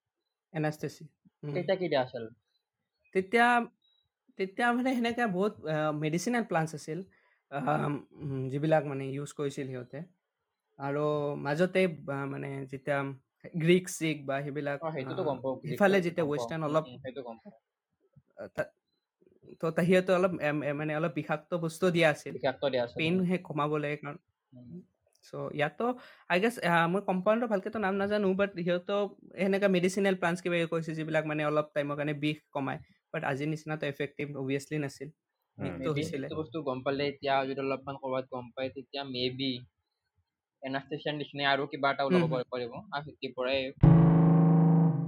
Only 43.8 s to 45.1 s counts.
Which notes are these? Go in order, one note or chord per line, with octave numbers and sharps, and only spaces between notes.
C#3 E3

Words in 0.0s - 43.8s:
এনাষ্টেচি উম। তেতিয়া কি দিয়া আছিল? তেতিয়া তেতিয়া মানে সেনেকে বহুত মেডিচিনেল প্লান্টছ আছিল। যিবিলাক মানে ইউজ কৰিছিল সিহঁতে। আৰু মাজতে মানে যেতিয়া গ্ৰীক চিক বা সেইবিলাক সিফালে যেতিয়া ৱেষ্টাৰ্ণ অলপ তা- সিহঁতে অলপ মানে অলপ বিষাক্ত বস্তু দিয়া আছিল। পেইন সেই কমাবলৈ কাৰণ। চ' ইয়াতো আই গেছ মই কম্পাউণ্ডৰ ভালকেতো নাম নাজানো বাট সিহঁতক সেনেকা মেডিচিনেল প্লান্টছ কিবা কৰিছে যিবিলাক মানে অলপ টাইমৰ কাৰণে বিষ কমায়। বাট আজিৰ নিচিনাটো এফেক্টিভ অভিয়াছলি নাছিল। মৃত্যু মেবি হৈছিলে। সেইটো বস্তু গম পালে এতিয়া যদি অলপমান ক'ৰবাত গম পায় তেতিয়া মেবি এনাষ্টেচিয়াৰ নিচিনাই আৰু কিবা এটা ওলাব পাৰিব। আৰু সেইটোৰ পৰাই